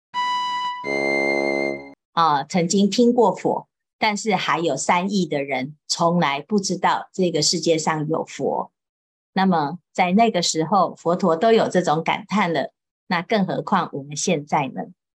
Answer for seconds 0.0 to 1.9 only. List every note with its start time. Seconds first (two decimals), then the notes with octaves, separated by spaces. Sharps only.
0.15 B5
0.86 C#2 C7